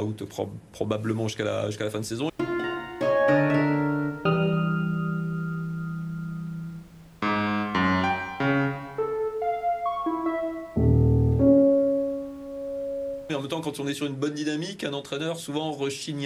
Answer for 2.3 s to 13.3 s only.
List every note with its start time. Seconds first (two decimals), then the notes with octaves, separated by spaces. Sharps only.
2.39 F4
2.59 F#5 A#5
3.01 C#5 D#5 G#5
3.28 D3 A4 A#4 D#5
3.50 A#4 E5
4.25 E3 G3 D#6 F6
7.22 G#2
7.75 F#2
8.04 G5
8.40 C#3
8.98 A4
9.42 F5
9.86 C#6
10.06 E4
10.26 E5
10.76 D#1
11.39 C#4